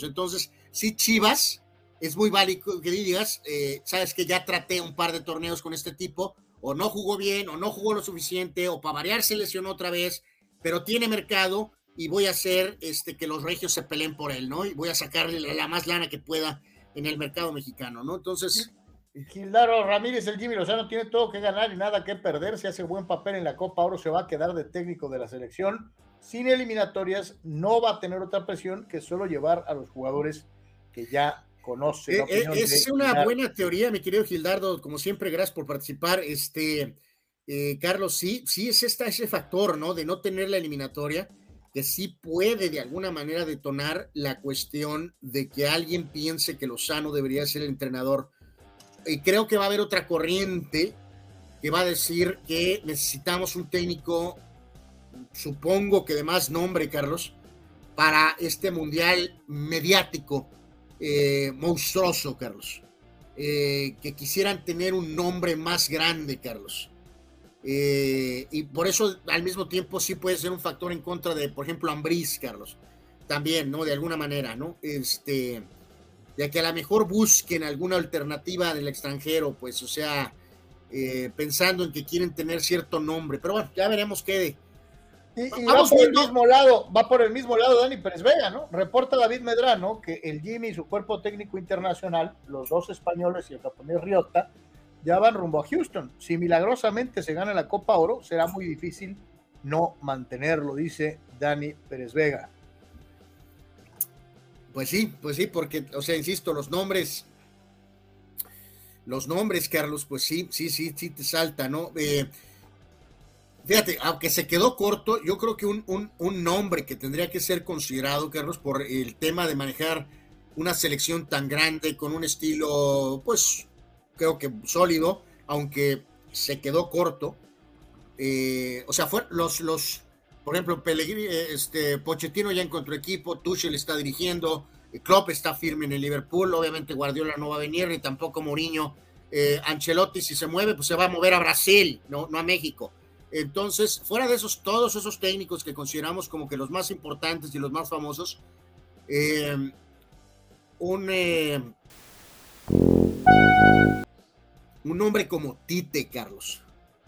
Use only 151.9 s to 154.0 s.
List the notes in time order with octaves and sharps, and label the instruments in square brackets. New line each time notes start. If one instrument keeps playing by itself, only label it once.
[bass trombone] F1
[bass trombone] G#1 [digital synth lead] F#5
[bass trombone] G#1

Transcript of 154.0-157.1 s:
un hombre como Tite, Carlos,